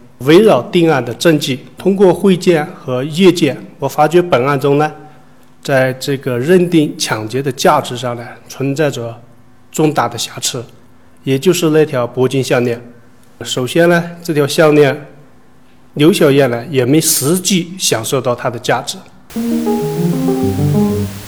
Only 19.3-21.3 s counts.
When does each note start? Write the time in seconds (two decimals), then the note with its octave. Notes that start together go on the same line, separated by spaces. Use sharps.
19.36 A#3
19.51 D#4
19.66 G#4
19.82 D#3
19.97 F3
20.13 C4
20.28 G4
20.43 G2
20.58 D3
20.74 G#3
20.89 G2